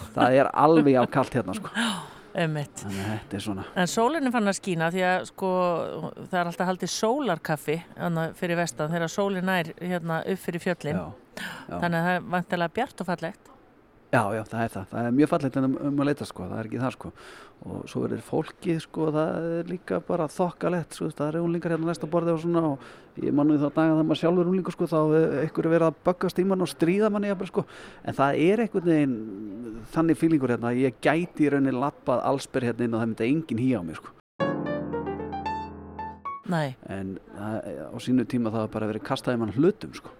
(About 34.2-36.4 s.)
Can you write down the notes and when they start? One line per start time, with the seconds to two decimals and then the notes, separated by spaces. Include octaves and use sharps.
34.39 E1 E2 D3 F3 C#5
34.66 D5
34.93 A#4
35.06 G4
35.19 A4
35.32 G5
35.46 A5
35.99 A5
36.25 C#6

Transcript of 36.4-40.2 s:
Nei. En það, á sínu tíma það var bara verið kastaði mann hlutum sko.